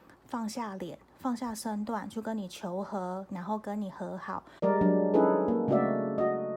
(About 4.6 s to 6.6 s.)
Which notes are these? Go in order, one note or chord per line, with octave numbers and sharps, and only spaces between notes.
G3 G#3 A#4 D5
F#3 G#3 D4
C#4 D#4 E4 G#4 A4 B4
A#3
C#3 G#3 A3 F#4 D5 E5
F#4 D#5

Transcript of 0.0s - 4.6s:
放下脸。放下身段去跟你求和，然后跟你和好，